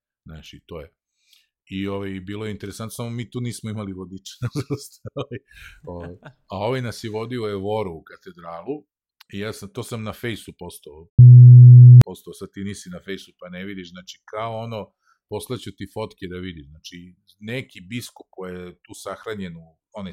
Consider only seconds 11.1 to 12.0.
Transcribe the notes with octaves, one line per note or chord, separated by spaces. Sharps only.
B2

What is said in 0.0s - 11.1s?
znaš, i to je. I ovaj, bilo je interesantno, samo mi tu nismo imali vodiča, ovaj, ovaj, a ovaj nas je vodio u Evoru u katedralu, i ja sam, to sam na fejsu postao,